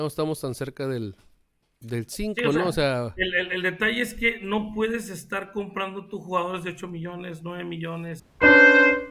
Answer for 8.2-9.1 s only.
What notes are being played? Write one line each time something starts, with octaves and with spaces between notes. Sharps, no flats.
C#4 D4 B4 C5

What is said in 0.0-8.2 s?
no estamos tan cerca del. Del 5, Sí, o sea, ¿no? O sea. El, el- el detalle es que no puedes estar comprando tus jugadores de 8 millones, 9 millones,